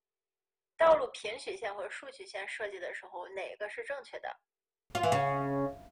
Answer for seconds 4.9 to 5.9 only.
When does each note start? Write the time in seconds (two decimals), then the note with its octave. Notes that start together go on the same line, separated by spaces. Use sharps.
4.95 F4
5.03 E3
5.12 C#3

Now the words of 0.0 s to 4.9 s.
道路平曲线或者竖曲线设计的时候，哪个是正确的？